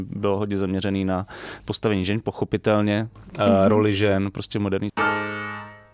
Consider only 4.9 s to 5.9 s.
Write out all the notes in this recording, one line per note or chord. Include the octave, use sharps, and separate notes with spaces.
G#2 A4 D6 F6